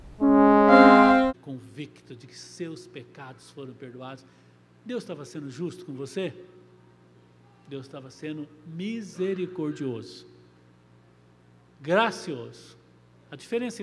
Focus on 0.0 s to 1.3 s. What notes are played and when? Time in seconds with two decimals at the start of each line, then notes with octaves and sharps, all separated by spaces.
0.21 G#3 C#4
0.69 C4 F5